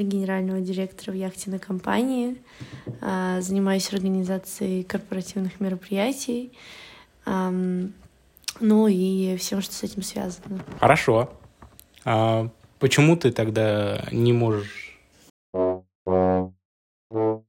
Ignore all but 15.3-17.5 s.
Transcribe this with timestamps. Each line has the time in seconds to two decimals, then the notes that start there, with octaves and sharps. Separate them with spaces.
15.54 F#2
16.07 F#2
17.13 A2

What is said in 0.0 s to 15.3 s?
генерального директора в яхтенной компании, а, занимаюсь организацией корпоративных мероприятий, ну и всем, что с этим связано. Хорошо. А почему ты тогда не можешь,